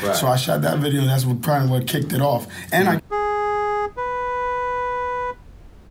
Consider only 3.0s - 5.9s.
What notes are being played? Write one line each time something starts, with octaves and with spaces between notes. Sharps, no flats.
G#4
B4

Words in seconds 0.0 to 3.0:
Right. So I shot that video. That's what probably what kicked it off, and I mm.